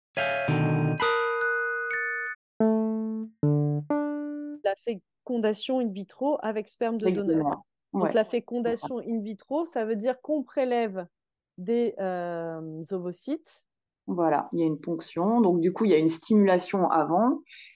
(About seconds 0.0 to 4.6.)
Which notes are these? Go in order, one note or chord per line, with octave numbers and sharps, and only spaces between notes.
C#5 E5 F5 G6 D#7
B2 D3 D#3
A#4 A5 B5 D#6 F#6 C7
F#6
A6 C#7
A3
D3
D4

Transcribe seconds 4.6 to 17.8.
la fécondation in vitro avec sperme de donneur. Donc la fécondation in vitro, ça veut dire qu'on prélève des ovocytes. Voilà, il y a une ponction, donc du coup il y a une stimulation avant,